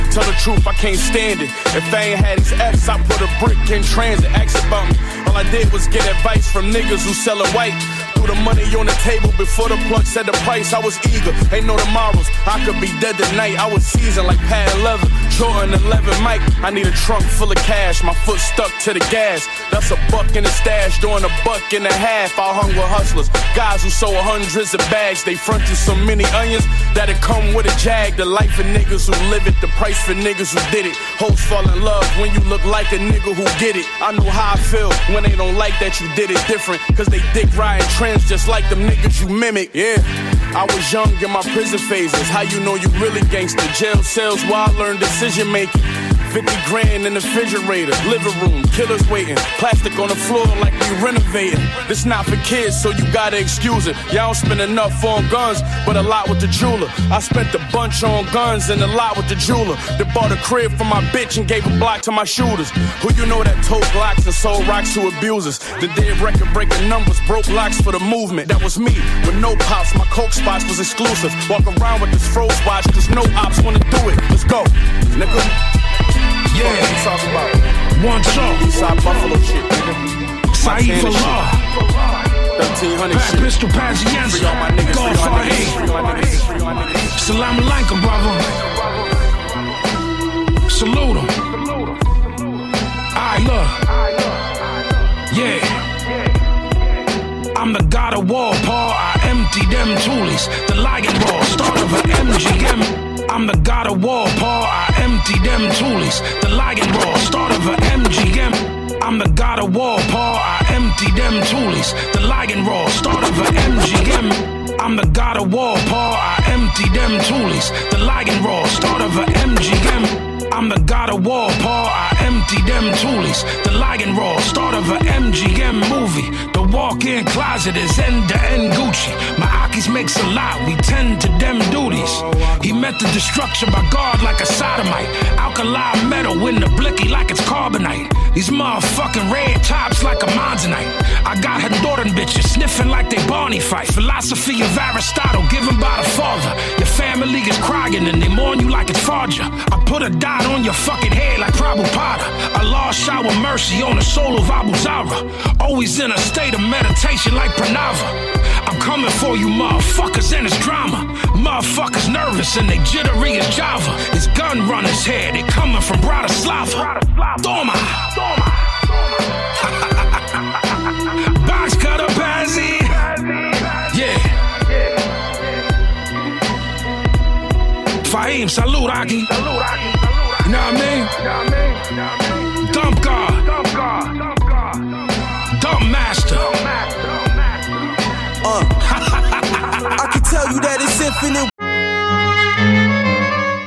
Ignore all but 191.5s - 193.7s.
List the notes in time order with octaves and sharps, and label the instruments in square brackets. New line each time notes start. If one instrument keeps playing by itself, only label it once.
[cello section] F#2 [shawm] G#4
[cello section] G2
[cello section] G#2 [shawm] A4
[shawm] A4
C#5
[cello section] G2 [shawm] C5
[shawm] C#5
D5
C#5